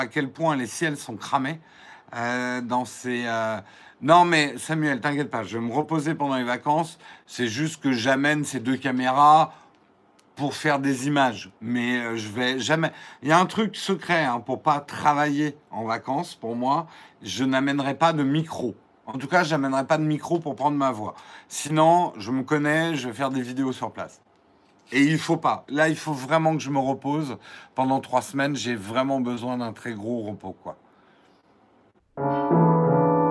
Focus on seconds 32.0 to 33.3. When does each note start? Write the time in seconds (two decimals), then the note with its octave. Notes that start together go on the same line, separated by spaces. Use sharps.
32.17 C#3 D4
32.51 E3 B3 E4 A4
32.83 C#3 D4